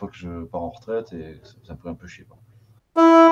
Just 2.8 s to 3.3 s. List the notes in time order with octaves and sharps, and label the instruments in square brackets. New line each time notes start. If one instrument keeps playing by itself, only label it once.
[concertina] E4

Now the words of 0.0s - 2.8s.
fois que je pars en retraite et ça, me ferait un peu chier.